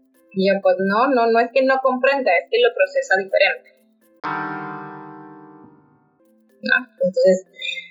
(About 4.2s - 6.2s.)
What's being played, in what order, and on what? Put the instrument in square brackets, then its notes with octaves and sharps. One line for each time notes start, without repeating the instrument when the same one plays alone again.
[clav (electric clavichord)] D3 D#3 G3